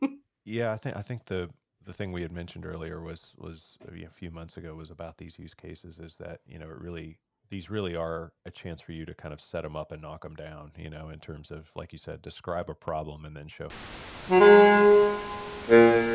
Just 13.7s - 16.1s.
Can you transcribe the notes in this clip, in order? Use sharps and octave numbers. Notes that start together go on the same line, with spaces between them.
F#3
G#3
A#2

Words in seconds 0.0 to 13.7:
Yeah, I think I think the the thing we had mentioned earlier was was a few months ago was about these use cases is that you know it really these really are a chance for you to kind of set them up and knock them down you know in terms of like you said describe a problem and then show